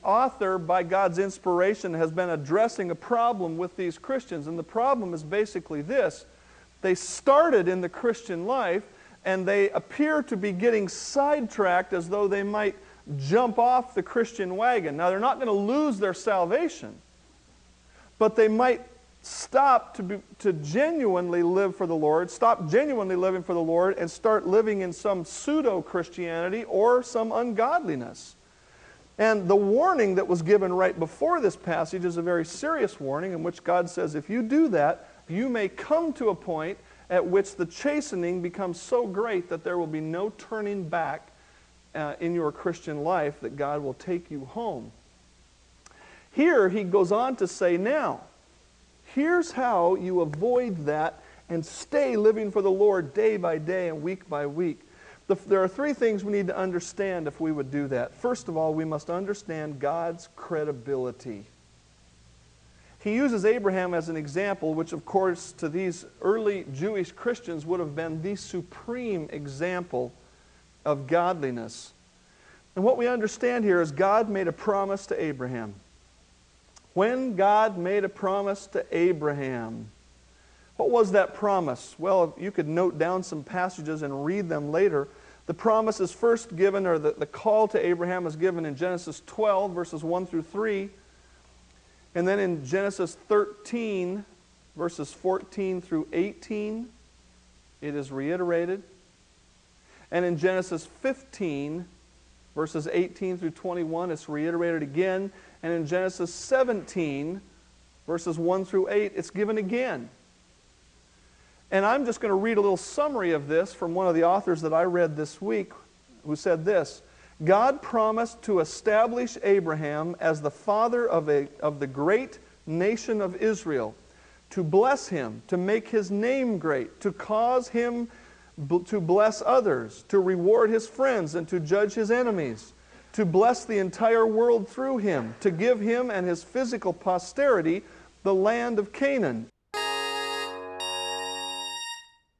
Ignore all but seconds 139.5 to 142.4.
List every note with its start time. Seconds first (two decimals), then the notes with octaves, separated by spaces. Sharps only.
139.74 F#2 G#4 G#5 A#5
140.80 A#5 A#6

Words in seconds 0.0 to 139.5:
author, by God's inspiration, has been addressing a problem with these Christians. And the problem is basically this they started in the Christian life and they appear to be getting sidetracked as though they might jump off the Christian wagon. Now, they're not going to lose their salvation, but they might stop to, be, to genuinely live for the Lord, stop genuinely living for the Lord, and start living in some pseudo Christianity or some ungodliness. And the warning that was given right before this passage is a very serious warning in which God says, if you do that, you may come to a point at which the chastening becomes so great that there will be no turning back uh, in your Christian life, that God will take you home. Here he goes on to say, now, Here's how you avoid that and stay living for the Lord day by day and week by week. The, there are three things we need to understand if we would do that. First of all, we must understand God's credibility. He uses Abraham as an example, which, of course, to these early Jewish Christians would have been the supreme example of godliness. And what we understand here is God made a promise to Abraham. When God made a promise to Abraham, what was that promise? Well, you could note down some passages and read them later. The promise is first given, or the, the call to Abraham is given in Genesis 12, verses 1 through 3. And then in Genesis 13, verses 14 through 18, it is reiterated. And in Genesis 15, verses 18 through 21, it's reiterated again. And in Genesis 17, verses 1 through 8, it's given again. And I'm just going to read a little summary of this from one of the authors that I read this week who said this God promised to establish Abraham as the father of, a, of the great nation of Israel, to bless him, to make his name great, to cause him to bless others, to reward his friends, and to judge his enemies to bless the entire world through him, to give him and his physical posterity the land of Canaan,